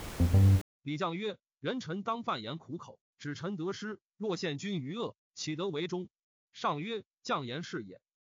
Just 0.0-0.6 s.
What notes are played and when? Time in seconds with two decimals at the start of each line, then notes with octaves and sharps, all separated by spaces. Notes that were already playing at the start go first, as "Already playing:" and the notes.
0.20 F2
0.33 G2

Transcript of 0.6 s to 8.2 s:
李将曰：人臣当犯言苦口，指臣得失。若陷君于恶，岂得为忠？上曰：将言是也。